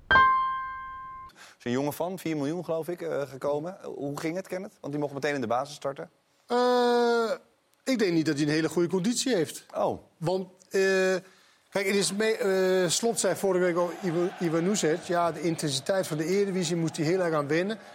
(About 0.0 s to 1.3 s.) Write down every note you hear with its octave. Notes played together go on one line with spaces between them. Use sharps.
C6 G6